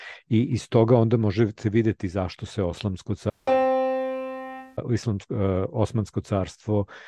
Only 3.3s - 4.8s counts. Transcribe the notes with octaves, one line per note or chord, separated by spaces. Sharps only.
C4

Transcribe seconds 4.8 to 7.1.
islamsko, uh, osmansko carstvo